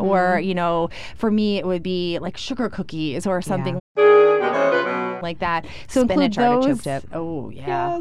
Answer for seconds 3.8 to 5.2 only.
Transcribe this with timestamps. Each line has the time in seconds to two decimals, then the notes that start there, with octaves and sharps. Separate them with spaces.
3.97 D#3 D4 G#4
4.40 B2 G#3 A#3 B3 G4
4.53 E3 G#3 C#4 C5 C#5
4.71 C#3 F4 B4
4.85 B2 F#3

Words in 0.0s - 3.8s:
or you know for me it would be like sugar cookies or something Yeah.